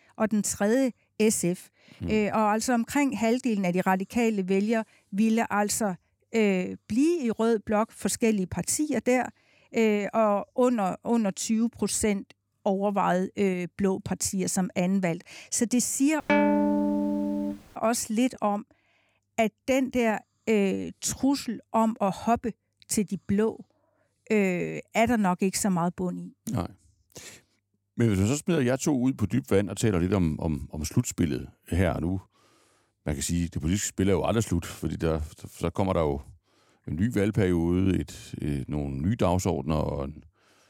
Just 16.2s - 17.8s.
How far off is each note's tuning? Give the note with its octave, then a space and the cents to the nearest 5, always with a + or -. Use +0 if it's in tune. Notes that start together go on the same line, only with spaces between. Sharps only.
G#3 -20 D4 +0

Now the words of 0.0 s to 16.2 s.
og den tredje SF. Mm. Øh, og altså omkring halvdelen af de radikale vælgere ville altså øh, blive i rød blok, forskellige partier der, øh, og under, under 20 procent overvejede øh, blå partier som anvalgt. Så det siger